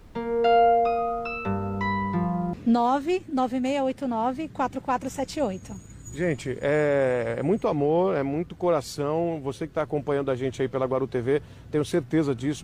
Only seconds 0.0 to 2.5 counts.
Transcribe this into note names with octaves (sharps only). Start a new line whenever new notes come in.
A#3
F5
D#6
E6
G2
B5
F3